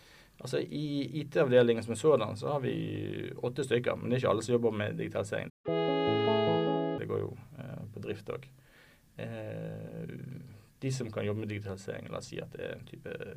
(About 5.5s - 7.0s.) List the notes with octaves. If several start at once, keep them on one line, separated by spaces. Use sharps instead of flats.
E3 G#4
C#4
A2
A3
E3
C#4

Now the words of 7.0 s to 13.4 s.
Det går jo eh, på drift òg. Eh, de som kan jobbe med digitalisering, la oss si at det er en type